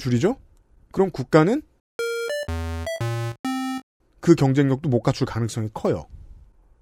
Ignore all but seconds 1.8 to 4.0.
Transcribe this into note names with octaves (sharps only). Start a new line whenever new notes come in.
A#4
D5
E2
E5
A#2
C4